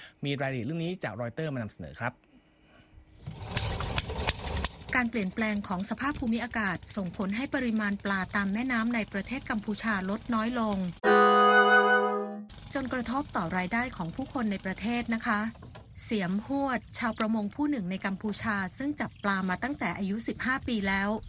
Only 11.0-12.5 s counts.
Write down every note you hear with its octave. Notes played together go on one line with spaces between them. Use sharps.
G#3 F4 G4 G#4 B4 F#5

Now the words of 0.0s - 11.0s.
มีรายละเอียดเรื่องนี้จากรอยเตอร์มานำเสนอครับการเปลี่ยนแปลงของสภาพภูมิอากาศ ส่งผลให้ปริมาณปลาตามแม่น้ำในประเทศกัมพูชาลดน้อยลง